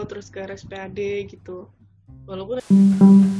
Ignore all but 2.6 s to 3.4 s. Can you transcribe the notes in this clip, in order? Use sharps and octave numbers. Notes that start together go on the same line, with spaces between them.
G3
G3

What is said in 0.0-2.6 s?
terus ke RSPAD gitu walaupun